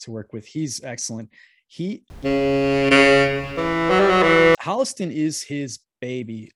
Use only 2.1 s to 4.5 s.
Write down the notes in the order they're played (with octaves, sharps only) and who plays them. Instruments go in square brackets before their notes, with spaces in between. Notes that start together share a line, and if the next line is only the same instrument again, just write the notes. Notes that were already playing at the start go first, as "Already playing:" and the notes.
[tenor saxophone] C#3
C#3
E3
F#3
G3
F#3
E3